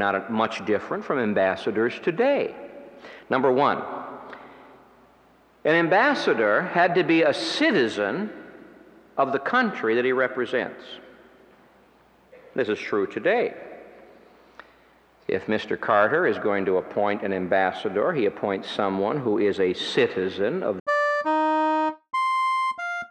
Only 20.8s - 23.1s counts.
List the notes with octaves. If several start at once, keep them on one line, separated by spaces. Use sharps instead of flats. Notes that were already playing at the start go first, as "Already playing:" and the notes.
D5
D#4
C6
F5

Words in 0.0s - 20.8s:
not much different from ambassadors today. Number one, an ambassador had to be a citizen of the country that he represents. This is true today. If Mr. Carter is going to appoint an ambassador, he appoints someone who is a citizen of